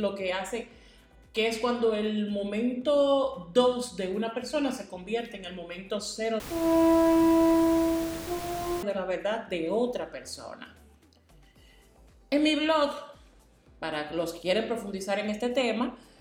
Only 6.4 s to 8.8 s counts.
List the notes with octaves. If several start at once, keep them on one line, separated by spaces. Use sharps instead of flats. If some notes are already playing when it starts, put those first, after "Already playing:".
E4
F4